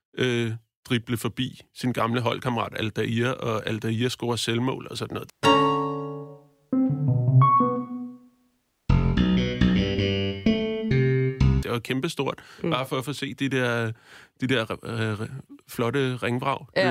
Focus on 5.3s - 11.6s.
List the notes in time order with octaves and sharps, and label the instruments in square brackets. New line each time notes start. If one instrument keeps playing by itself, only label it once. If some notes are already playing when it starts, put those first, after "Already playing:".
[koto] D3 C#4 A#5
[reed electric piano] C4
D3
B2
C3
C#6
B3
[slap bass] F1
B1
B2
B1
G2
G2
A3
C3
C2